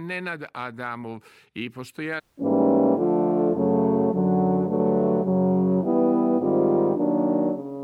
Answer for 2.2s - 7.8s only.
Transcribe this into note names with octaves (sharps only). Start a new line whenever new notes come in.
G#2 E3 G3 A#3 C#4
D3 F3 A3 D4 F4
F#2 C#3 F#3 A3
F#2 D3 F#3
G2 D3 F#3 A3
F#2 C#3 F#3
E3 G3 B3 E4
G#2 D#3 G3 C4 F4
D#3 F#3 A#3 D4
C#3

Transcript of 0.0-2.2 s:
Nenad Adamov i pošto ja